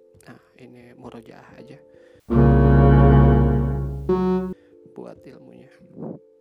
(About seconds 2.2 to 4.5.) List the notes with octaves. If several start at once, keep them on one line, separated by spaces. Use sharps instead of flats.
C2 A#2 C#3
F#3